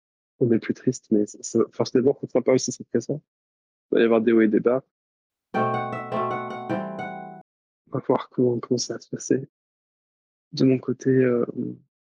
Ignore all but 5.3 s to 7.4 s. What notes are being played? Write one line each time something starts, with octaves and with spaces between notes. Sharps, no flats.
B2 A3 C4 G5
F#5
E5
B2 A3 C4 E5
F#5
F#5
E3 G3 C4 G5
F#5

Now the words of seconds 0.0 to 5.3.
on est plus triste, mais forcément, on ne sera pas aussi que ça. Il va y avoir des hauts et des bas.